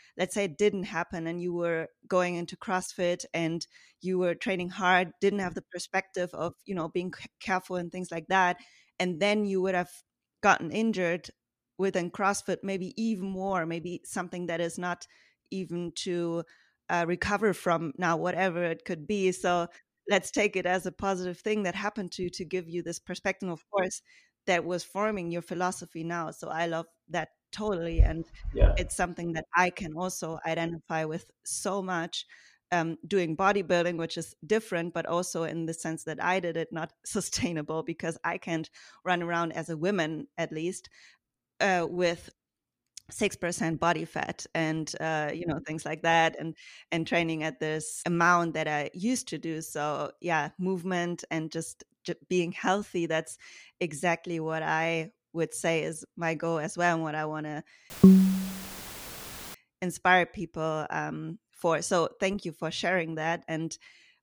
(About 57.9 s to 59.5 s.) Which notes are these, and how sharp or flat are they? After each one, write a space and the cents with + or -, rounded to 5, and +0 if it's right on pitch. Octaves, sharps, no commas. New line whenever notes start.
F#3 +40